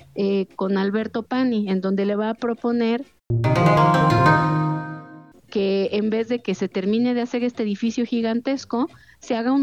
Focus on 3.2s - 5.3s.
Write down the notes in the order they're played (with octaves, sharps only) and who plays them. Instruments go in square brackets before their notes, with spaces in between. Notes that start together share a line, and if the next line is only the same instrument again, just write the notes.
[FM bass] A#2
[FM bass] C3 [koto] D#3
[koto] F3
[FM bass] D#3 [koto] G#3
[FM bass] D#3 [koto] A#3
[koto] C4
[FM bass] D#3
[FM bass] A#2 [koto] F4
[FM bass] C3
[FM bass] D#3 [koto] D#4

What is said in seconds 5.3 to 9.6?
que en vez de que se termine de hacer este edificio gigantesco, se haga un